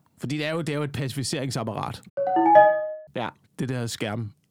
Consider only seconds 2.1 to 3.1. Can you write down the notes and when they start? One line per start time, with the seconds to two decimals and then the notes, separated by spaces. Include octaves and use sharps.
2.17 C#5
2.27 F#5
2.36 E4
2.46 G#5
2.55 D#5